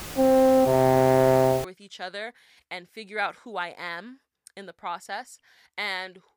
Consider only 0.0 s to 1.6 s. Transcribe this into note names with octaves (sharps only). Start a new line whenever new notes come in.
C4
C3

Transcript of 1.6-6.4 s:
with each other and figure out who I am in the process and